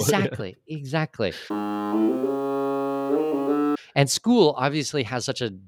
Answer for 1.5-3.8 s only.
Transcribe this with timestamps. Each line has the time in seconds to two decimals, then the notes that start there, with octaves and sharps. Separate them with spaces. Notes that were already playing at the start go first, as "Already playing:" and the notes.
Already playing: G#2
1.93 A2
2.08 C3
2.24 C#3
3.10 D3
3.16 D#3
3.32 C#3
3.48 D3